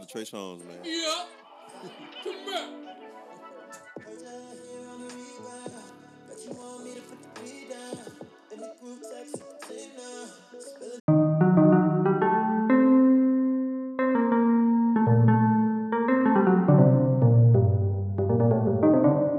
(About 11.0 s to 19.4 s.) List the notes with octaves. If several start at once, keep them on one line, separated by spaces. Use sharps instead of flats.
D#3
F#3
D#3
F#3
G3
A3
C4
C4
A#3
A#3
A3
A#2
A3
A#3
C4
A3
G3
F#3
D3
C3
A#2
G2
G2
A#2
A#2
A2
G2
D#3
C3
D3